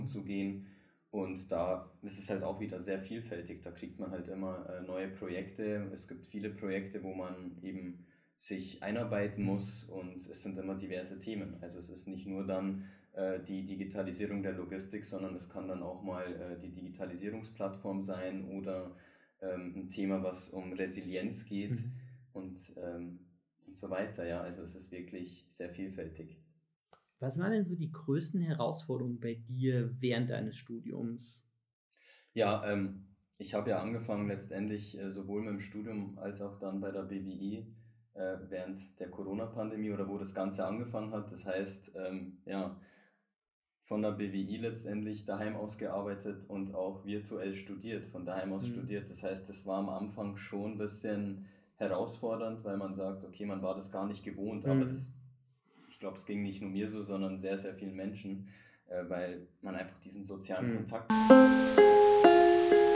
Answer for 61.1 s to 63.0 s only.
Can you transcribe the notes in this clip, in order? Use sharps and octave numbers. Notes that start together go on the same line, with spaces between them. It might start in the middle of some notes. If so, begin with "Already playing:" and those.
Already playing: A3
C4
G#4
F4
G#4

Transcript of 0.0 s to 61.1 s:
mhm. zu gehen. Und da ist es halt auch wieder sehr vielfältig. Da kriegt man halt immer äh, neue Projekte. Es gibt viele Projekte, wo man eben sich einarbeiten muss und es sind immer diverse Themen. Also es ist nicht nur dann die Digitalisierung der Logistik, sondern es kann dann auch mal äh, die Digitalisierungsplattform sein oder ähm, ein Thema, was um Resilienz geht mhm. und, ähm, und so weiter. Ja, also es ist wirklich sehr vielfältig. Was waren denn so die größten Herausforderungen bei dir während deines Studiums? Ja, ähm, ich habe ja angefangen letztendlich äh, sowohl mit dem Studium als auch dann bei der BWI äh, während der Corona-Pandemie oder wo das Ganze angefangen hat. Das heißt, ähm, ja, von der BWI letztendlich daheim aus gearbeitet und auch virtuell studiert, von daheim aus mhm. studiert. Das heißt, das war am Anfang schon ein bisschen herausfordernd, weil man sagt, okay, man war das gar nicht gewohnt, mhm. aber das, ich glaube, es ging nicht nur mir so, sondern sehr, sehr vielen Menschen, äh, weil man einfach diesen sozialen mhm. Kontakt